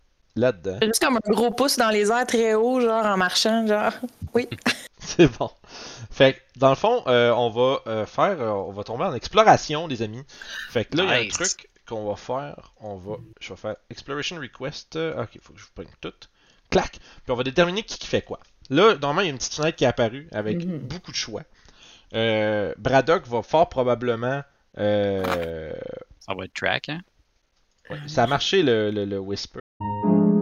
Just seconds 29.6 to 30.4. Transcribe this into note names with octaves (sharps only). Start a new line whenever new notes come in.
G#2 A#5
F3 G#3 A3 D4 G#4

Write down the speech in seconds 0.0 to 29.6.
là-dedans. Juste comme un gros pouce dans les airs très haut, genre en marchant, genre. Oui. C'est bon. Fait que, dans le fond, euh, on va euh, faire, euh, on va tomber en exploration, les amis. Fait que là, il y a un truc qu'on va faire. On va, je vais faire Exploration Request. euh, ok, faut que je vous prenne tout. Clac. Puis on va déterminer qui, qui fait quoi. Là, normalement, il y a une petite fenêtre qui est apparue avec Mhm. beaucoup de choix. Euh, Braddock va fort probablement. euh, Ça va être track, hein? Ça a marché le, le, le Whisper.